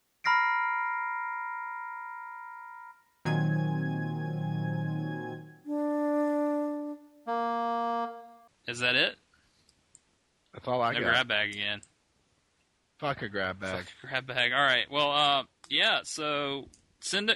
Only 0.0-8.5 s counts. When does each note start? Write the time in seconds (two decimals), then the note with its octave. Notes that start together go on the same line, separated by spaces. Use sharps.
0.24 A#5 B5 F6 A#6 C7 D7
3.25 A#2 D#3 F#3 C4 G#5 G#6
5.66 D4
7.27 A#3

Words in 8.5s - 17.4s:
is that it? That's all I no got. grab bag again. Fuck a grab bag. Fuck, grab bag. All right. Well, uh, yeah. So send.